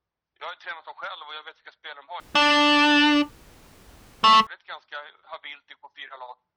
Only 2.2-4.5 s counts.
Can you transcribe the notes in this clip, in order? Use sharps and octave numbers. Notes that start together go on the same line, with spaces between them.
D4
A3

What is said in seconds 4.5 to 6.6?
Det är ett ganska habilt typ på fyra lag.